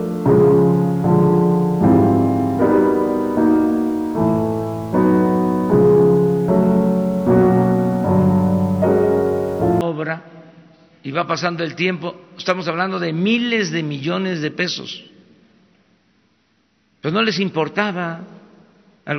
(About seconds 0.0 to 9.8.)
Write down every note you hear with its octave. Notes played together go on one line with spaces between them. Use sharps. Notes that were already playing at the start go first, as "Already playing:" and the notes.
Already playing: F3 A3 D4 A#4
C#3 F3 G#3
D3 F3 G#3
G#2 E3 G3 C4 F4
G3 B3 D#4 F#4 A#4
A#3 D#4 F#4
A2 E3 A3
F#3 B3 D#4 F#4
C#3 F3 G#3
F#3 A3 C#4
B2 F#3 A#3 C#4 F#4
G2 D3 F#3
G#3 C#4 F#4 A#4 D#5
A2 F3 A3 C#4 F4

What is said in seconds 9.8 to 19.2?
obra y va pasando el tiempo, estamos hablando de miles de millones de pesos. Pues no les importaba al